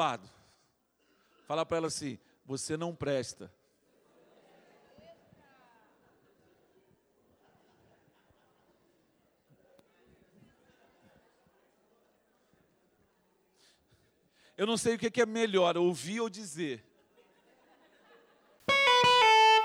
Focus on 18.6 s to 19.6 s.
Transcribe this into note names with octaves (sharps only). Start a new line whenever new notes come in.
C#5
B4
B4
A4